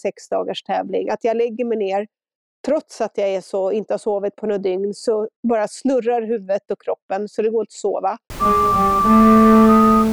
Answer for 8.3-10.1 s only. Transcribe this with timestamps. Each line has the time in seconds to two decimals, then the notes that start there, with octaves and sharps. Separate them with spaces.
8.40 G#3 D6
8.73 G3
9.03 A3
9.68 D#6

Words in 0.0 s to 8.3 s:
sex dagars tävling. Att jag lägger mig ner, trots att jag är så, inte har sovit på några dygn, så bara snurrar huvudet och kroppen så det går att sova.